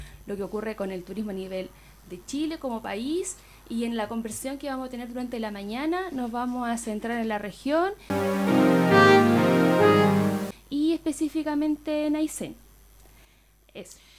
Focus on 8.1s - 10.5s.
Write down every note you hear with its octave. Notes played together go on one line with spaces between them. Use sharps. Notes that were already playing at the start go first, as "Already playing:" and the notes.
Already playing: G2 G3 C#4
C3 F3 C4 D#4 A#4
G#2 D#3 A#3 F4 G4
C3 F3 C4 D#4 A#4
G#2 D#3 G3 G#4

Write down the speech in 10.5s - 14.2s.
y específicamente en Aysén. Eso.